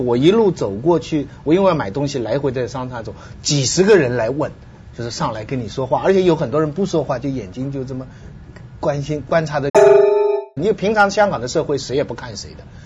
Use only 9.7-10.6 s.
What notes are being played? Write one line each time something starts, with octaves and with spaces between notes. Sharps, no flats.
G4 G#4 D#5 E5 A5